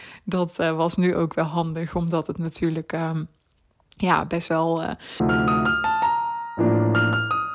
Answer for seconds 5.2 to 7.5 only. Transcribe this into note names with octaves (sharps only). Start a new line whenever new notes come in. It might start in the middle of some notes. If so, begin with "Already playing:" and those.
Already playing: D2 C3 F3 A3 D#4
F6
D#6
F6
A5
A#5
A1 A2 F3 A#3 D4
F6
F6
D#6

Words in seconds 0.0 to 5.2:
dat was nu ook wel handig, omdat het natuurlijk um, ja, best wel